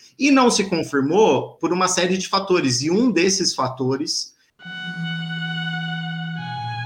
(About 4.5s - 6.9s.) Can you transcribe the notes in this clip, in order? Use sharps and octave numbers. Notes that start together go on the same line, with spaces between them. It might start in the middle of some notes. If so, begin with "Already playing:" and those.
F3 F#5
F3
E3
B2 G#5
A#2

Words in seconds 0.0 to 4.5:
E não se confirmou por uma série de fatores, e um desses fatores